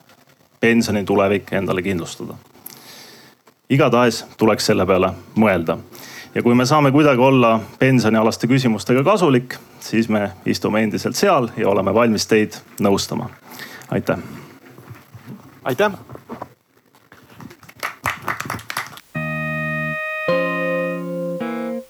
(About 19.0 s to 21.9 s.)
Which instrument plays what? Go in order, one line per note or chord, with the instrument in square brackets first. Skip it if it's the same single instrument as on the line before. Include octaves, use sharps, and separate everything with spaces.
[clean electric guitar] D#2 [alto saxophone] D#5
[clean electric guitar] F3 C#4 [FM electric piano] C5
[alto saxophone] E3 [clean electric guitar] A#3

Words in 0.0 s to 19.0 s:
pensioni tulevik endale kindlustada. igatahes tuleks selle peale mõelda ja kui me saame kuidagi olla pensionialaste küsimustega kasulik, siis me istume endiselt seal ja oleme valmis teid nõustama. aitäh. aitäh.